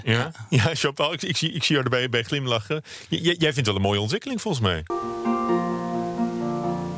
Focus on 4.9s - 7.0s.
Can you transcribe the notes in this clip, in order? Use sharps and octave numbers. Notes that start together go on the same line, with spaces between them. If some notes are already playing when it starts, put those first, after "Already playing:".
Already playing: F4 G4 A#4
A#2
A#3 G4 C5
F3 F4 A#4
A#2
A#2
A#3
D3
F2